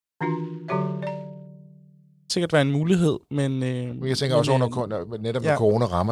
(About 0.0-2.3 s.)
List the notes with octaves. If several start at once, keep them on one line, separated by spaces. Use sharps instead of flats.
D#3 E3 D4 F4 F#4
D3 F#3 F#4 G4 C#5 E5
D5 A#5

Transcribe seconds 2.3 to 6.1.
sikkert være en mulighed, men... Øh, Men jeg tænker men, også under, øh, kun- netop når ja. corona rammer,